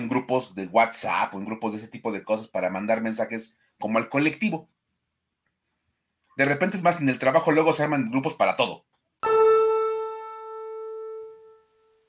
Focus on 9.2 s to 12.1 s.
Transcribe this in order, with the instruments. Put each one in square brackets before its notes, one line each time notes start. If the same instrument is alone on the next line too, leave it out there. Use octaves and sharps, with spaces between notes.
[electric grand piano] A4 A5 E6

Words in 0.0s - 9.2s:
en grupos de WhatsApp o en grupos de ese tipo de cosas para mandar mensajes como al colectivo. De repente es más, en el trabajo luego se arman grupos para todo.